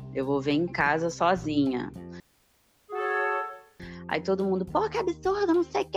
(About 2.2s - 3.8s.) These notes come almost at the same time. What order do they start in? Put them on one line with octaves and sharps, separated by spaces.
G#4 F#4 A4 C#5